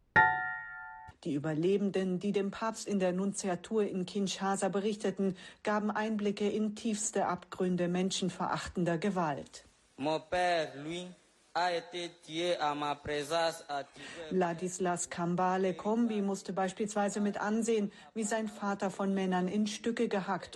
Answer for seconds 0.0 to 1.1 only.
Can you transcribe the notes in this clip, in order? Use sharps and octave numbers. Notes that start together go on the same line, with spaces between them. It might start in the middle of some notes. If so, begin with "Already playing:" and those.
F#5 A5 F6 A6 A#6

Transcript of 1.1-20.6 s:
Die Überlebenden, die dem Papst in der Nunziatur in Kinshasa berichteten, gaben Einblicke in tiefste Abgründe menschenverachtender Gewalt. Mon père, lui, Ladislas Kambale Kombi musste beispielsweise mit ansehen, wie sein Vater von Männern in Stücke gehackt